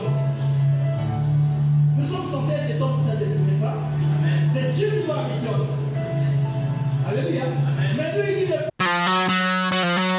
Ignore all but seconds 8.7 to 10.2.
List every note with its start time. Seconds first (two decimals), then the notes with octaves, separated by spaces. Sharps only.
8.80 F#3
8.85 F3
9.06 F#3
9.29 F#3
9.72 F#3
9.83 F3
9.96 F#3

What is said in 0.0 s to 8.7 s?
nous? Nous sommes censés être des temps de cet esprit, n'est-ce pas? C'est Dieu qui doit habiter en nous. Alléluia. Mais lui, il dit le